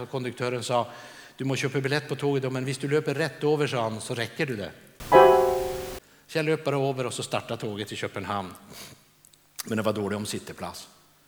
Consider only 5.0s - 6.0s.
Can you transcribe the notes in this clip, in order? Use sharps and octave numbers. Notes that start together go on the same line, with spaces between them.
F#4 G4 C5 E5 G#5 B5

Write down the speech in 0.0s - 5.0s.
Så konduktören sa, du måste köpa biljett på tåget då, men visst du löper rätt över sa han, så räcker du det.